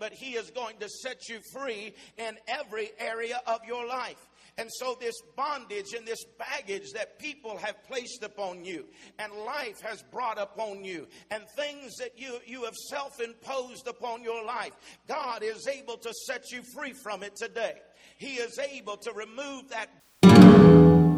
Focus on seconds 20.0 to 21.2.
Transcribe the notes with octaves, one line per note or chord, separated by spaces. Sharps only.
G3
A#2
G2
E2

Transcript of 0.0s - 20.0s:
but He is going to set you free in every area of your life. And so, this bondage and this baggage that people have placed upon you, and life has brought upon you, and things that you, you have self imposed upon your life, God is able to set you free from it today. He is able to remove that